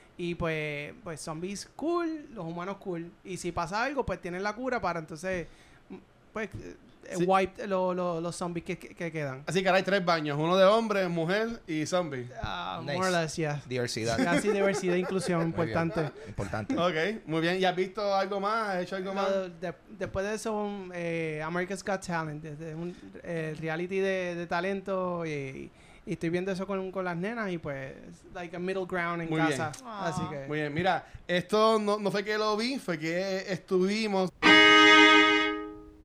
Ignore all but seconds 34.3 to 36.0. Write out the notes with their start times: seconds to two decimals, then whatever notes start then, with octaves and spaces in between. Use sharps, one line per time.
34.43 D#4 G#4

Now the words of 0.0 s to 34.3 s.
Y pues, pues zombies cool, los humanos cool. Y si pasa algo, pues tienen la cura para entonces pues, eh, Sí. wipe lo- lo- los zombies que, que- que quedan. Así que ahora hay tres baños. Uno de hombre, mujer y zombie. Ah, Nice. more or less, yeah. Diversidad. Casi diversidad e inclusión Muy bien. importante. Importante. Ok, muy bien. ¿Y has visto algo más? ¿Has hecho algo más? Lo- de- después de eso, un, eh, America's Got Talent, desde un eh, reality de, de talento y, y estoy viendo eso con, con las nenas y pues, like a middle ground en Muy casa. bien. Así que, Muy bien, mira, esto no, no fue que lo vi, fue que estuvimos,